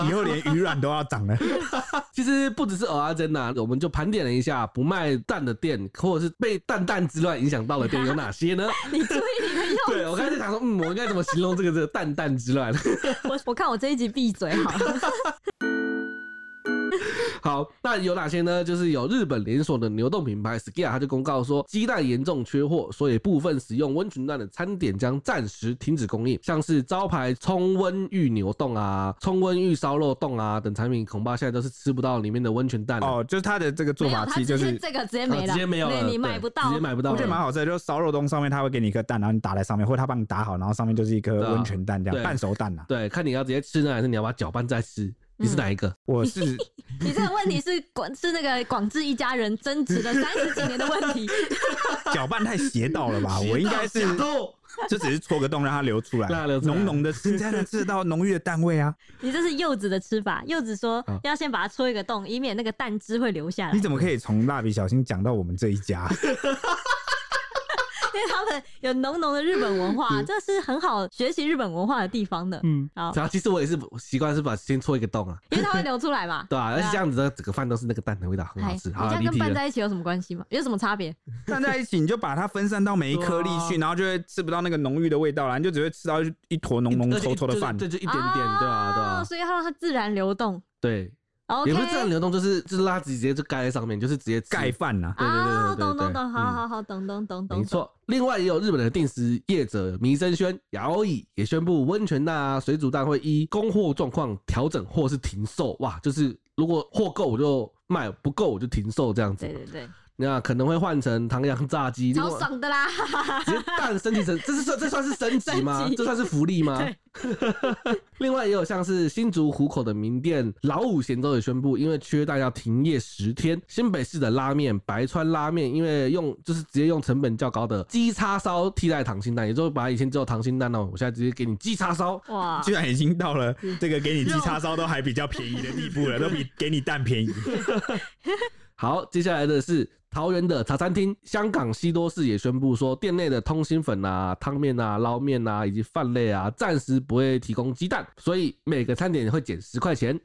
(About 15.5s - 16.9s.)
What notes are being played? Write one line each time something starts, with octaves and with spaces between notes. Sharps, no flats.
A3 C4 E4 A4 F#6
B3 D#4 G#4 F#6